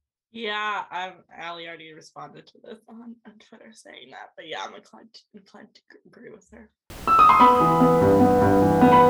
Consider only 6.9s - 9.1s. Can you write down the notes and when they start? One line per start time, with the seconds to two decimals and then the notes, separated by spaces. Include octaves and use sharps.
7.07 E6
7.19 D#6
7.29 C6
7.40 B3 B5
7.60 E3
7.80 B3
8.01 G2
8.20 B3
8.41 G2
8.61 E3
8.81 B3
8.92 B5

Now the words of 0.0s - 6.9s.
Yeah, I'm Ali already responded to this on, on Twitter saying that, but yeah, I'm inclined to, inclined to agree with her.